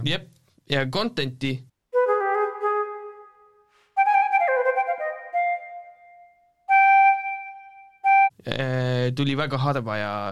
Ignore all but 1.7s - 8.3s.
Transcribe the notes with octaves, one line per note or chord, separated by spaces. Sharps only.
B4
G#4
G4
G#4
G#4
G5
G#5
G5
G#5
G5
F5
C5
B4
C5
G5
F5
D#5
F5
G5
G5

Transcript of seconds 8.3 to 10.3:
äh, tuli väga harva ja,